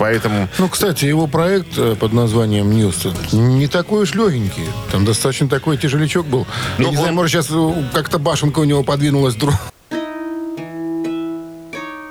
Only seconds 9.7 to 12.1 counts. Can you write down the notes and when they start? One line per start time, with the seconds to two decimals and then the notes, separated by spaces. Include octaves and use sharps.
9.91 D#4 E4 D#5
10.57 E3
11.04 B4 E5
11.73 D#4 C#5 D6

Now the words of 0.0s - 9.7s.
Поэтому Ну, кстати, его проект э, под названием Ньюстон не такой уж легенький. Там достаточно такой тяжелячок был. Ну, Я не он- знаю, может, сейчас э, как-то башенка у него подвинулась дру-